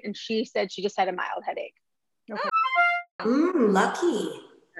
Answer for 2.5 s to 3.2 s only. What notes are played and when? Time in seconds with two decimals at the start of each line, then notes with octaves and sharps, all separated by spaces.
2.53 E6
2.64 C6
2.75 F5